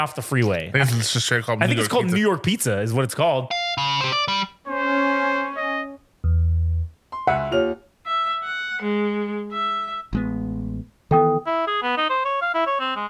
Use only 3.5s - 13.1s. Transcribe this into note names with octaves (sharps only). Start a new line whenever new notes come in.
F5
C#3
G4 C5
D5
G3
C#4 C5
D#5
E2
C6
C#2 E5 F#5 G#5
D#2 F4 G4 C#5 F6 F7
E5
F#5
G#3
E5
A1 G#3 B3
D#3 E3 B3 A4 G5 D#6
E4
G#4
B3
D#4
C5
C#5
F5
E4
C#5
C4
G#3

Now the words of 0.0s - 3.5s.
off the freeway. I think it's just straight called. I think it's called New York Pizza is what it's called.